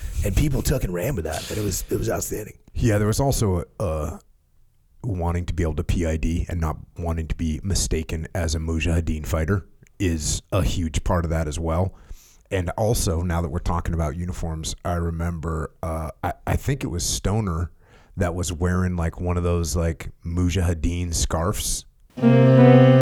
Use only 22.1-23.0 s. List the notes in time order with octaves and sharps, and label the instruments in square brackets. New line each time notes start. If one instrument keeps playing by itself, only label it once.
[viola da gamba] C3 [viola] A#3
[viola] B3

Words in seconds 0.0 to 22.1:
and people took and ran with that, and it was, it was outstanding. Yeah, there was also a, a wanting to be able to PID and not wanting to be mistaken as a Mujahideen fighter is a huge part of that as well. And also, now that we're talking about uniforms, I remember uh, I, I think it was Stoner that was wearing like one of those like Mujahideen scarfs.